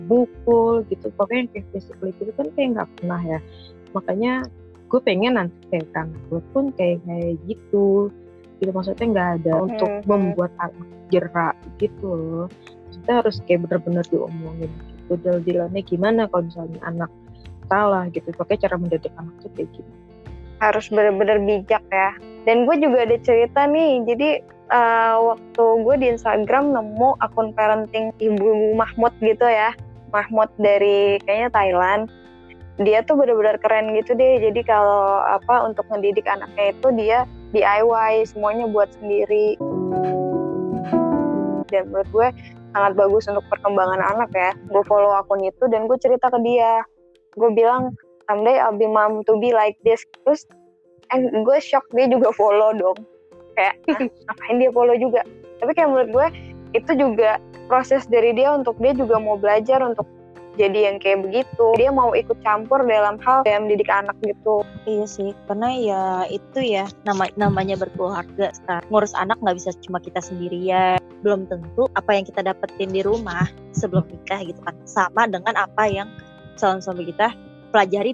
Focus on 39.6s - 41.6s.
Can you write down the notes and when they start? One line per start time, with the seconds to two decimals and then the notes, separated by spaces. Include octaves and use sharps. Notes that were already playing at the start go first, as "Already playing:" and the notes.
Already playing: C#3 C#4 E4
39.71 F#3
39.91 D3 F#4 F#5
40.12 C#4
40.32 E4
40.53 F#3
40.72 E3 F#4 F#5
40.92 B3 E4 E5
41.12 D4 D5
41.33 G3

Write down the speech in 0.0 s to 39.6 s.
mukul gitu. Pokoknya kayak physically gitu kan kayak nggak pernah ya. Makanya gue pengen nanti kayak kan gue pun kayak kayak gitu. Gitu maksudnya nggak ada okay. untuk membuat anak jerak gitu loh kita harus kayak bener-bener diomongin gitu. Deal-dealannya gimana kalau misalnya anak salah gitu. Pakai cara mendidik anak tuh kayak gitu harus benar-benar bijak ya. Dan gue juga ada cerita nih. Jadi uh, waktu gue di Instagram nemu akun parenting ibu Mahmud gitu ya. Mahmud dari kayaknya Thailand. Dia tuh benar-benar keren gitu deh. Jadi kalau apa untuk mendidik anaknya itu dia DIY semuanya buat sendiri.